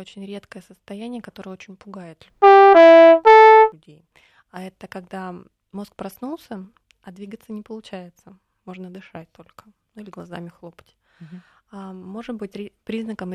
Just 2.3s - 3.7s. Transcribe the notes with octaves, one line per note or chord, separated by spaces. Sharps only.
G4
E4
A4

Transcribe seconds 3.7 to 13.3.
людей. А это когда мозг проснулся, а двигаться не получается. Можно дышать только. Ну или глазами хлопать. Угу. А, может быть признаком